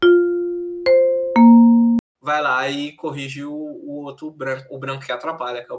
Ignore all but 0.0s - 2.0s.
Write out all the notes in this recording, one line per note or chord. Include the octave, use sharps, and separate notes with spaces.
F4
C5
A#3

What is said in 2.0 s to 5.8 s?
vai lá e corrige o, o, outro branco, o branco que atrapalha, que é o